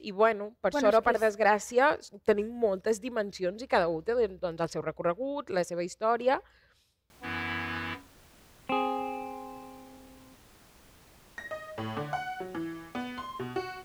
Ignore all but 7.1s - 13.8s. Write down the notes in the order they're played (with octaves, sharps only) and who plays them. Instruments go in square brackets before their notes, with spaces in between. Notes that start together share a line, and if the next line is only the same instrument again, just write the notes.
[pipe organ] F#2 E3 B3 E4
[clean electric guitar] C4 G#4
[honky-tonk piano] A#6
D#5
A2
D3
F#5
F#3
E3
B3
C6
B2
F#4